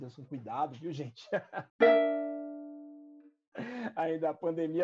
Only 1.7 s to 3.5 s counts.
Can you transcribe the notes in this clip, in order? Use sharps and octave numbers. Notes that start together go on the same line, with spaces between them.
D4 A#4 E5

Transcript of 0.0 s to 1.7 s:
Deus, com cuidado, viu, gente?